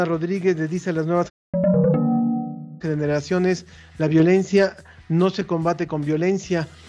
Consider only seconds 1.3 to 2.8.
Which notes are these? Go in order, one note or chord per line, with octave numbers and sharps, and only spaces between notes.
F3
F#3
D3
D#3
A#3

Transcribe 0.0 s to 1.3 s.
Rodríguez le dice a las nuevas